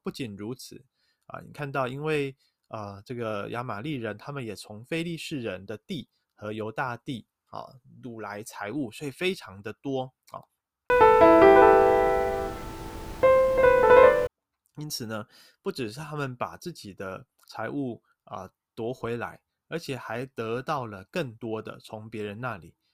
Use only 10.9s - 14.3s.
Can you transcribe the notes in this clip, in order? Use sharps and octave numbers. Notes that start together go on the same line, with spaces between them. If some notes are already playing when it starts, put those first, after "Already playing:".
Already playing: B4
A4
E4
G4
B4
A4
C5
C5
B4
A4
B4
C5
D5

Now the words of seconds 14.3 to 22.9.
因此呢，不只是他们把自己的财物啊夺回来，而且还得到了更多的从别人那里